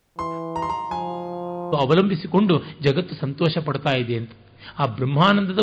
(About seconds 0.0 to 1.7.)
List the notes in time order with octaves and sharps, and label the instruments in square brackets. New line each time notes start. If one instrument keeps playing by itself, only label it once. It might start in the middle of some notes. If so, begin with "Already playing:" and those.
[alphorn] E3 [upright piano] C6
[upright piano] A#5
C6
A#5
[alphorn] F3 [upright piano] G#5